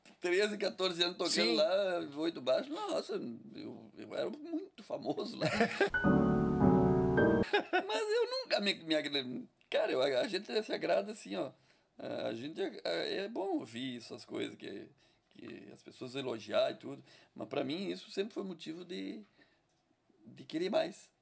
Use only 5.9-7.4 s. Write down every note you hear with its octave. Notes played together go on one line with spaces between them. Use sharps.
F#6
D#2 D3 F#3 A3 C4 D#6
D2 C3 F#3
A2 G3 A#3 D#4 G6